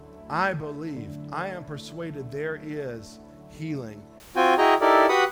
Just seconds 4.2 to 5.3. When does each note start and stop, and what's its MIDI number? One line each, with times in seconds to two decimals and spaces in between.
4.36 4.54 60
4.36 4.54 65
4.36 4.54 66
4.36 4.54 79
4.36 4.54 80
4.58 4.74 64
4.58 4.74 66
4.58 4.74 68
4.58 4.74 75
4.58 4.74 79
4.58 4.74 82
4.81 5.06 63
4.81 5.06 64
4.81 5.06 67
4.81 5.06 69
4.81 5.06 70
4.81 5.06 74
5.09 5.24 66
5.09 5.24 67
5.09 5.24 71
5.09 5.24 78
5.09 5.24 83
5.09 5.24 87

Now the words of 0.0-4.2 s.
I believe, I am persuaded there is healing